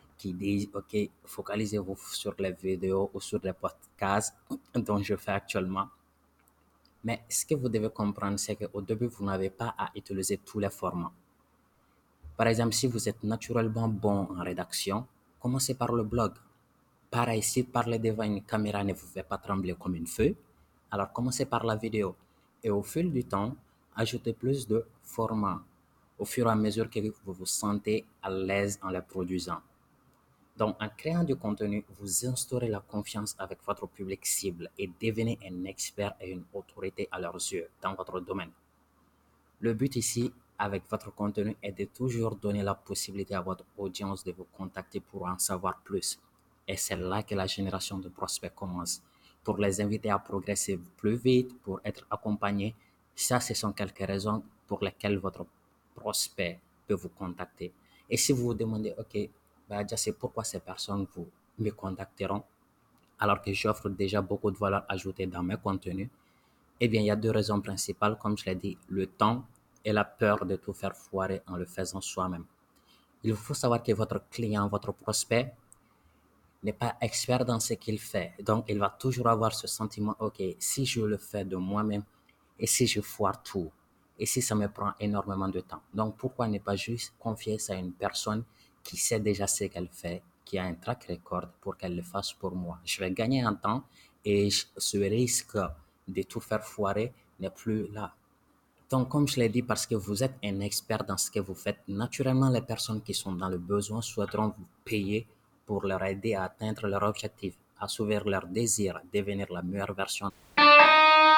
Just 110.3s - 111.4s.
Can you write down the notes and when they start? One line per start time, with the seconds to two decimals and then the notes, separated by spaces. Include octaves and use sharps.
110.58 D4
110.79 D#4